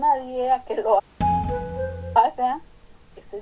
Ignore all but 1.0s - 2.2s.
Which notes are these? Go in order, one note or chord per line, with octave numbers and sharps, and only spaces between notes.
F2 G#5
G#2
F2 B4
C5